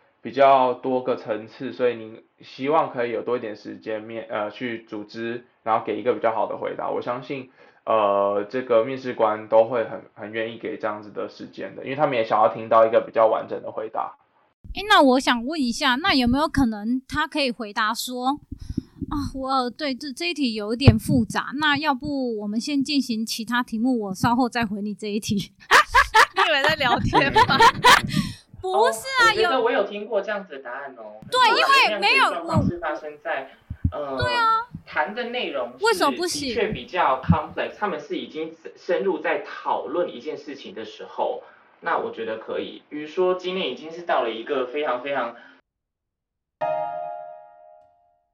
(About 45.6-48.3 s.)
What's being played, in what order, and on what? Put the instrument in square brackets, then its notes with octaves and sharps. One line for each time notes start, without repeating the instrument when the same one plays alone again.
[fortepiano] D#5 F5 G#5 A#5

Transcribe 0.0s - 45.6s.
比较多个层次，所以你希望可以有多一点时间面呃去组织，然后给一个比较好的回答。我相信。呃，这个面试官都会很很愿意给这样子的时间的，因为他们也想要听到一个比较完整的回答。诶，那我想问一下，那有没有可能他可以回答说，啊，我对这这一题有一点复杂，那要不我们先进行其他题目，我稍后再回你这一题。你以为在聊天吗？不是啊，有，我有听过这样子的答案哦。对，因为没有，我是发生在。呃，对啊，谈的内容为什么不行？的确比较 complex，他们是已经深入在讨论一件事情的时候，那我觉得可以。比如说今天已经是到了一个非常非常